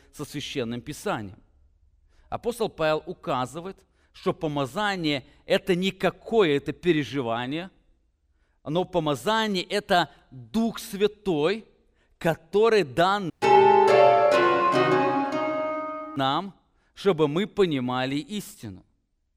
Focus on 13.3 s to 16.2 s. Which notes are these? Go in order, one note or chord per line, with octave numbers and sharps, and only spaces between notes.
G#3 G4 A4
A4 C#5 D5 F5
F#3 F4 F#4 B4
D#3 D#4 F#4
C#4
D#4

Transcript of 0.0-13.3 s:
со Священным Писанием. Апостол Павел указывает, что помазание– это не какое-то переживание, но помазание– это Дух Святой– который дан